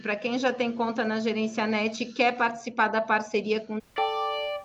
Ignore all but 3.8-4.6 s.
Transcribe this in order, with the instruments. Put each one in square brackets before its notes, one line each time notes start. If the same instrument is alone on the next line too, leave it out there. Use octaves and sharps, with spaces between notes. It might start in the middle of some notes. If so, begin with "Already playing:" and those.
[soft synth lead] A4 [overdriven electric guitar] D5 [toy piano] G5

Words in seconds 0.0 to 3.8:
para quem já tem conta na Gerência Net e quer participar da parceria com